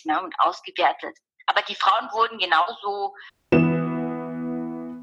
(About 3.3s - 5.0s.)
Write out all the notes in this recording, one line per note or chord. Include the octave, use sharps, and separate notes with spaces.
E3 B3 E7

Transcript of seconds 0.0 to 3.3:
ne, und ausgewertet. Aber die Frauen wurden genauso